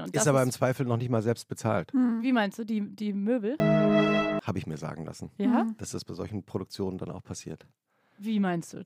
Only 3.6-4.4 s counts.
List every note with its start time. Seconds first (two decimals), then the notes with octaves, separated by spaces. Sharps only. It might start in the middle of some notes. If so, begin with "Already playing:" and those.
Already playing: D#3 G#3 E5
3.92 E5